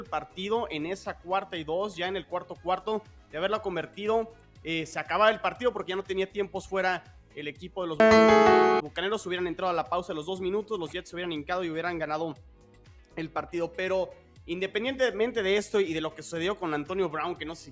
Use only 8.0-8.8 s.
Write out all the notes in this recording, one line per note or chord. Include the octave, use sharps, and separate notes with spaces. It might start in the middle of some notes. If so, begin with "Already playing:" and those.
Already playing: A3
A3
G#4
F#4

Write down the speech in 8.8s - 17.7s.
Bucaneros. Hubieran entrado a la pausa de los dos minutos, los Jets se hubieran hincado y hubieran ganado el partido. Pero independientemente de esto y de lo que sucedió con Antonio Brown, que no sé si